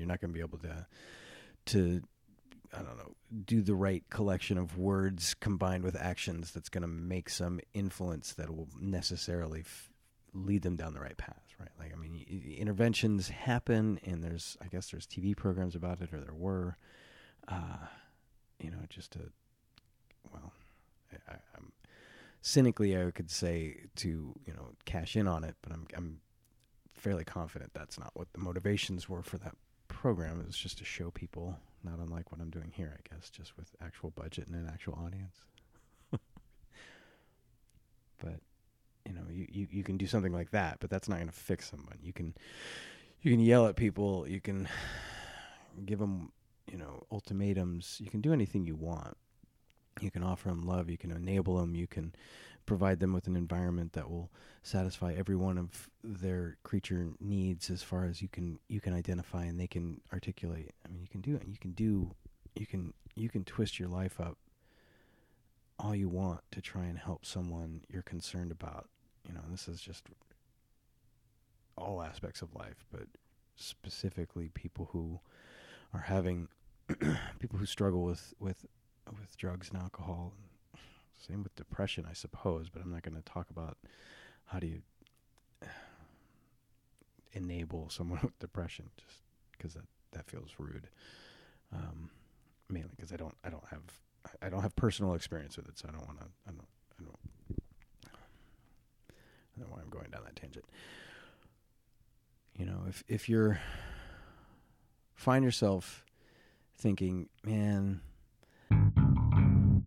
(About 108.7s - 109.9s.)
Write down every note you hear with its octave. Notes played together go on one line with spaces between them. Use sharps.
G#1 G2
G1 C2
D1
G1 C2 F2 C#3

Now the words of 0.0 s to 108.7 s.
You're not gonna be able to to I don't know do the right collection of words combined with actions that's gonna make some influence that will necessarily f- lead them down the right path, right? Like, I mean, interventions happen, and there's, I guess, there's TV programs about it, or there were, uh, you know, just to, well, I, I'm cynically, I could say to, you know, cash in on it, but I'm, I'm fairly confident that's not what the motivations were for that program. It was just to show people, not unlike what I'm doing here, I guess, just with actual budget and an actual audience. but you know, you, you, you can do something like that, but that's not going to fix someone. You can you can yell at people, you can give them, you know, ultimatums. You can do anything you want. You can offer them love. You can enable them. You can provide them with an environment that will satisfy every one of their creature needs as far as you can you can identify and they can articulate. I mean, you can do it. You can do. You can you can twist your life up all you want to try and help someone you're concerned about. You know, this is just all aspects of life, but specifically people who are having people who struggle with with with drugs and alcohol. Same with depression, I suppose, but I'm not going to talk about how do you enable someone with depression just because that that feels rude. Um, mainly because I don't I don't have I don't have personal experience with it, so I don't want to. I don't. I don't. I don't know why I'm going down that tangent. You know, if if you're find yourself thinking, man,